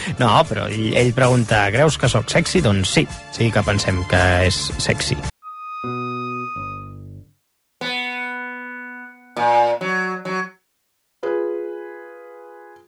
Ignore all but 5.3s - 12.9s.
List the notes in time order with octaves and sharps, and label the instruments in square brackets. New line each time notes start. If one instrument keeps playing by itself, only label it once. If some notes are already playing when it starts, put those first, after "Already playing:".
[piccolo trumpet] D#6
[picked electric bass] B2
G1
[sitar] B3
A#2
F#3
F#3
[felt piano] F4 G#4 B4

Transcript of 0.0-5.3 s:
No, però ell, ell pregunta, creus que sóc sexy? Doncs sí, sí que pensem que és sexy.